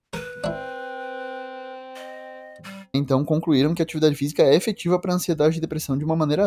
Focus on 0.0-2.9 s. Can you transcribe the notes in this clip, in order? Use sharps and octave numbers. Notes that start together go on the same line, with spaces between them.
A#4 B4
C4 D4 E4
D#5
G3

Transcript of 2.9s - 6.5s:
Então concluíram que a atividade física é efetiva para ansiedade e depressão de uma maneira